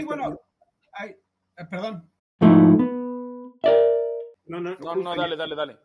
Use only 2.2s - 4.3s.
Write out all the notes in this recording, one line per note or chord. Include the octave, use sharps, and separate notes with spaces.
G#2 F3 A3 D#4 E4
B3
A#4 D5 E5